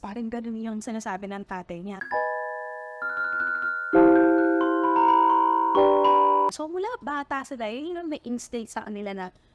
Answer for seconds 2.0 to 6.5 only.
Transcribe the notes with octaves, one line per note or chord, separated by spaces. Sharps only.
G#6
B4 D#5 G#5 B5 A6
F6
F#6
F6
F#6
F6
F#6
F6
F#6
F6
E4 G4 C5 F5 A5 F6
G6
F#6
C6
B5
A#5
B5
C6
D4 G4 B4 D5 G5 C#6
B5